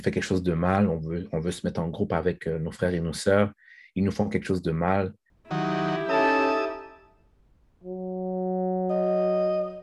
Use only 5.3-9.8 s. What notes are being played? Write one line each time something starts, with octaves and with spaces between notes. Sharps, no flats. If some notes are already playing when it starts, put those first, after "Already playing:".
D#3 F#3 E4 G4
C#4 D#4 A4 E5 A5 D#6
F#3
D#5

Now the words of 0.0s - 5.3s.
fait quelque chose de mal, on veut, on veut se mettre en groupe avec euh, nos frères et nos sœurs, ils nous font quelque chose de mal,